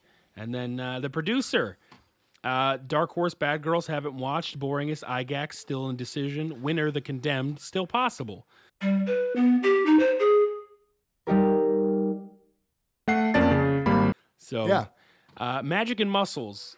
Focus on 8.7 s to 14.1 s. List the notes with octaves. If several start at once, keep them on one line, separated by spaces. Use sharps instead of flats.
G3
B4
B3
G4
D#4
C5
G#4
G3 D#4 G4 A#4
A3 F#5 C7
F2 A#3 C#4 D5 A5 A6
C#3
G#1 G3 A#3 B5